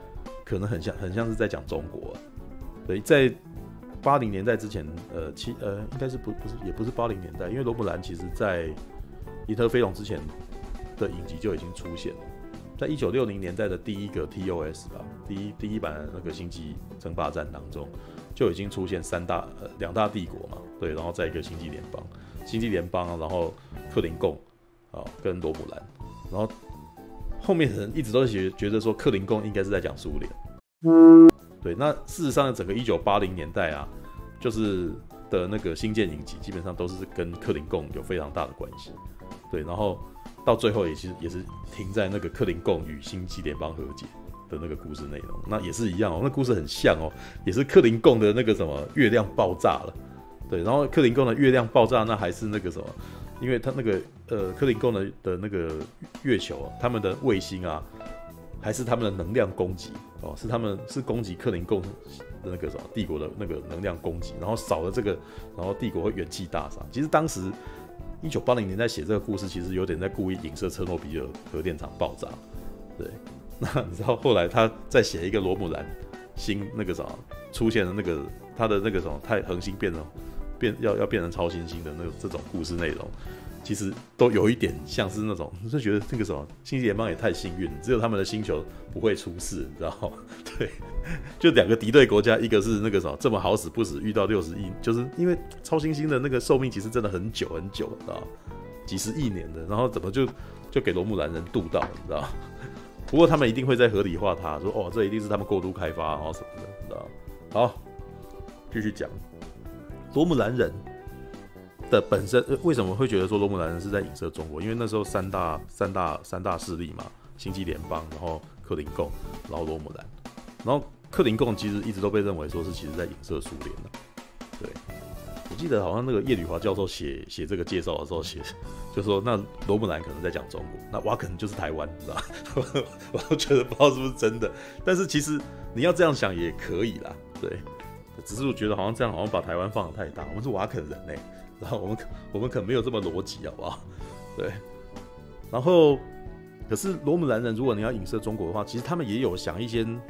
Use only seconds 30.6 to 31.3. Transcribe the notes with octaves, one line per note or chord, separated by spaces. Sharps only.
E3